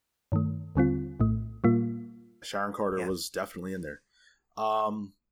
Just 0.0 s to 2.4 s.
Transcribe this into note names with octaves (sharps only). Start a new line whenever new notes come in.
G2 D#3 A3
D#2 D3 G3 C4 F4
A#1 A2 A3
A#2 G3 A#3 F4